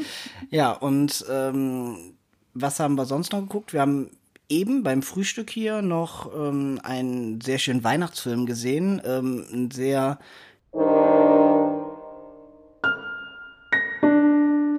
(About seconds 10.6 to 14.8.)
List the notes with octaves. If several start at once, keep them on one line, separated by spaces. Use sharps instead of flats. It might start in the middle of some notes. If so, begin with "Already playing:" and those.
G2 D#3 D4 A#4 C5
F6
A#6
D4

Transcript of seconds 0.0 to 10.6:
Ja, und ähm, was haben wir sonst noch geguckt? Wir haben eben beim Frühstück hier noch ähm, einen sehr schönen Weihnachtsfilm gesehen, ähm, einen sehr